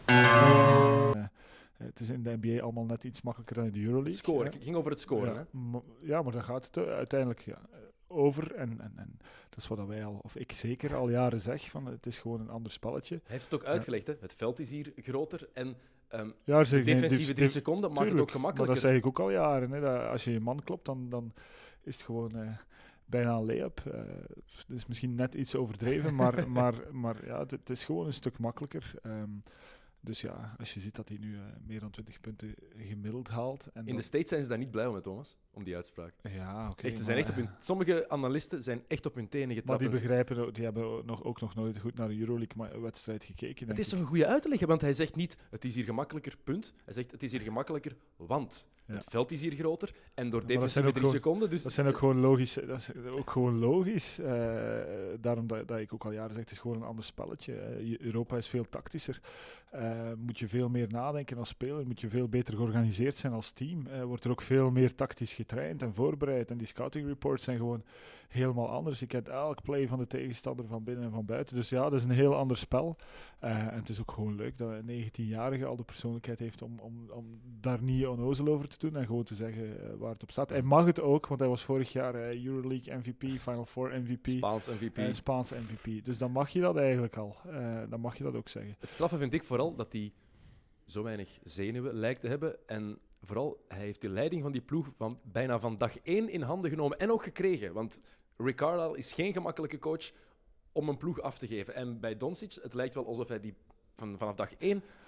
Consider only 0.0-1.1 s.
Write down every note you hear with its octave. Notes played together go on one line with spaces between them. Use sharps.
B2
A#2
C#3